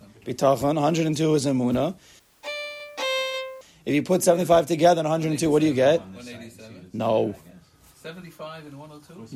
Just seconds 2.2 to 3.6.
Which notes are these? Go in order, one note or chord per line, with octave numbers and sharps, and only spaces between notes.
D5
C5